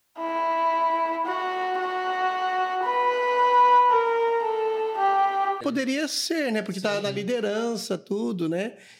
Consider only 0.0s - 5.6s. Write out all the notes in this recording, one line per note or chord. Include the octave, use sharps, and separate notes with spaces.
E4
F#4
F#4
B4
A#4
A4
G4